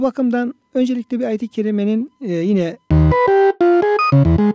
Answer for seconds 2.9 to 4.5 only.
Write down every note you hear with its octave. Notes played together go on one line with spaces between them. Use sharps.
D#2
B4
G4
F4
G#4
D#6
C#3
E2
G#3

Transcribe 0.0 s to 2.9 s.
bakımdan öncelikle bir ayet-i kerimenin e, yine